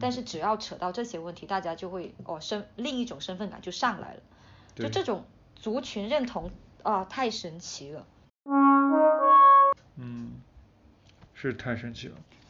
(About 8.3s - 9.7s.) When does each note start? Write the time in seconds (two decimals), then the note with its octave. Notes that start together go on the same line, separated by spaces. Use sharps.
8.49 C#4
8.92 D#4
9.21 C#5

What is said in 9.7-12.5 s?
嗯，是太神奇了。